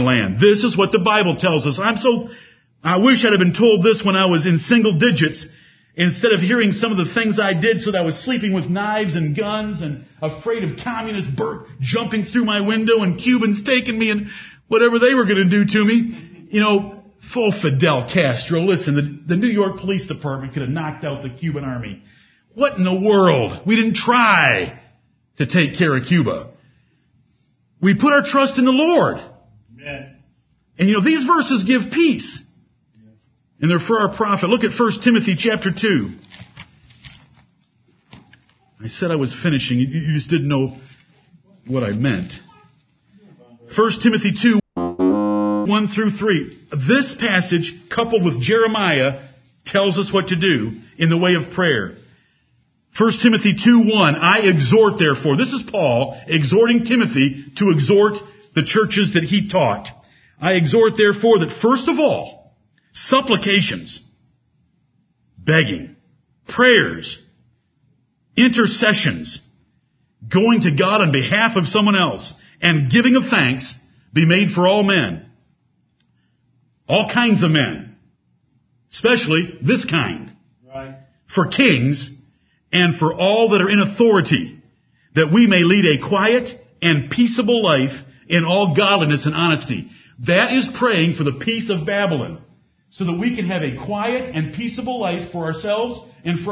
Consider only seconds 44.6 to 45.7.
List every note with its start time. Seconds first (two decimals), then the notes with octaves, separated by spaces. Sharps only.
44.77 F2
44.99 F#2
45.10 G#2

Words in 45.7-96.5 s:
1 through 3. This passage, coupled with Jeremiah, tells us what to do in the way of prayer. 1 Timothy 2, 1. I exhort therefore. This is Paul exhorting Timothy to exhort the churches that he taught. I exhort therefore that first of all, supplications, begging, prayers, intercessions, going to God on behalf of someone else, and giving of thanks be made for all men. All kinds of men. Especially this kind. Right. For kings and for all that are in authority, that we may lead a quiet and peaceable life in all godliness and honesty. That is praying for the peace of Babylon so that we can have a quiet and peaceable life for ourselves and for